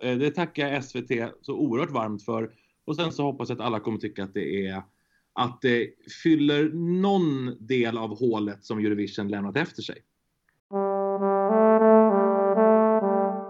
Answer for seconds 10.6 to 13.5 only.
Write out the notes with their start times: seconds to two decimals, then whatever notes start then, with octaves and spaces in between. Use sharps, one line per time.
10.73 G3
11.19 G3
11.49 A3
11.79 A3
12.10 G3
12.56 A3
13.01 G3